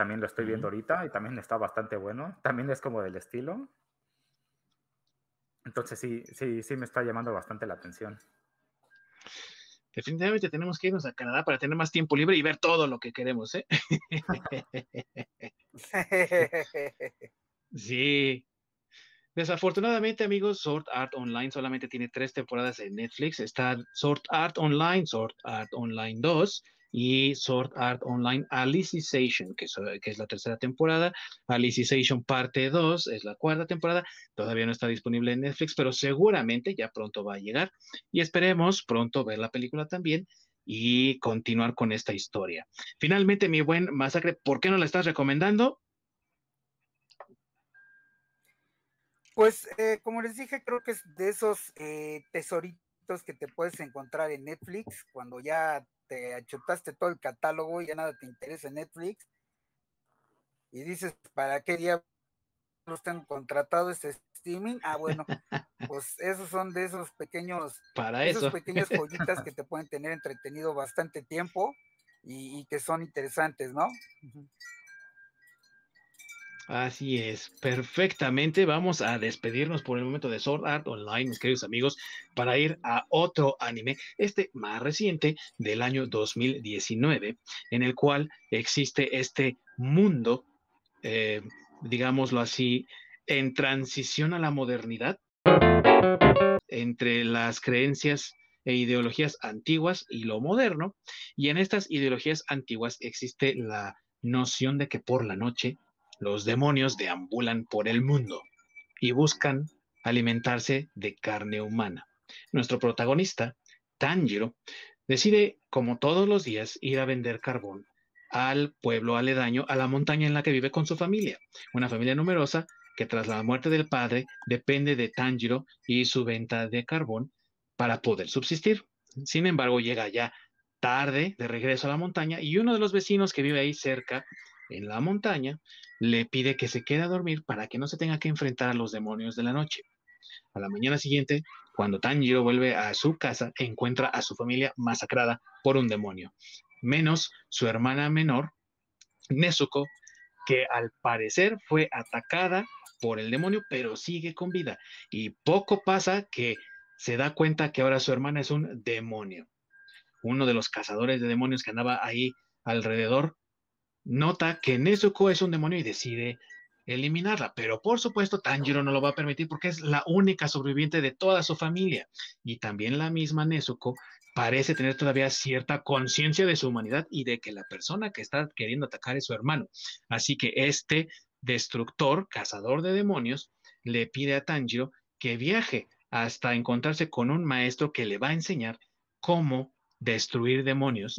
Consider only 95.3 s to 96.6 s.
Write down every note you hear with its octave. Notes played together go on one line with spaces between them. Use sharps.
D#3 F3 F#3 G#4
E2 A3 F4
A#3 C#4 E4 F#4 G4 A4
F#3
D2 C3 G#3 D4 F4
G3 C#5